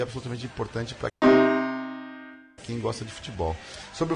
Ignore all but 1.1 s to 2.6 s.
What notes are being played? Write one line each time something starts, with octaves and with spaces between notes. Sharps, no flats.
C3 D#4